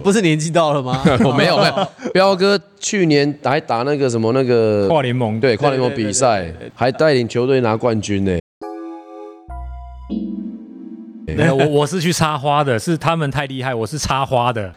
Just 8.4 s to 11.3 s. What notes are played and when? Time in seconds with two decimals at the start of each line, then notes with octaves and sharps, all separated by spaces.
8.62 E4 G#4 C5 F#5 G#5 D6
9.48 B1 F5 B5
10.10 G3 A3 A#3 C4 D#4 E4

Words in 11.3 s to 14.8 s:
没有，我我是去插花的，是他们太厉害，我是插花的。